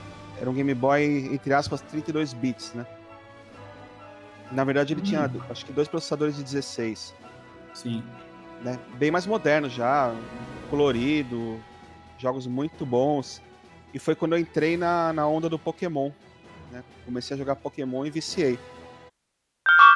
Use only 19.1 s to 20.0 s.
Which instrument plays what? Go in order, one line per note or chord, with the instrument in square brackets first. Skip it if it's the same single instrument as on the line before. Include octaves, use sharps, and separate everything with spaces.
[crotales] F6 G6
[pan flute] C#6 [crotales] D6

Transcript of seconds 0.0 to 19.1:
Era um Game Boy, entre aspas, 32 bits, né? Na verdade, ele tinha, acho que, dois processadores de 16, Sim. né? Bem mais moderno já, colorido, jogos muito bons. E foi quando eu entrei na, na onda do Pokémon, né? Comecei a jogar Pokémon e viciei